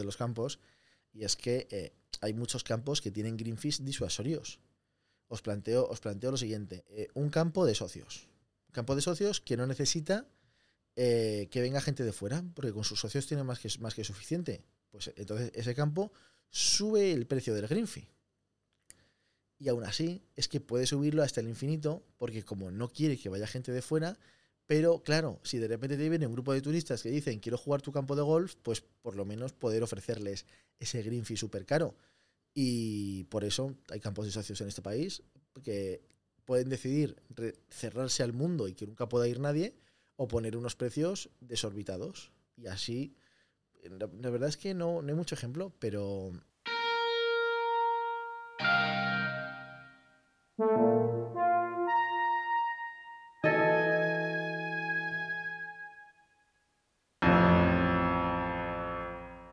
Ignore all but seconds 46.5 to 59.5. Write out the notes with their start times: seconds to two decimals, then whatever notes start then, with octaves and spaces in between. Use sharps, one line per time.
46.67 A#4
48.60 C2 D#5 F5 G5
50.58 A3
50.76 A#2
51.34 F4
51.87 A#5
53.44 E3 F#4 A4 D#5 G#5
57.22 A1 F2